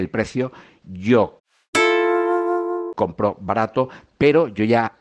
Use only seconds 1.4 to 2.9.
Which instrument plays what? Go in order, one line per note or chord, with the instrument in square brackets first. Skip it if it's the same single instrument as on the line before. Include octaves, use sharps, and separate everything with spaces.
[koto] E4 A4 [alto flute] F4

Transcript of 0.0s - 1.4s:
el precio. Yo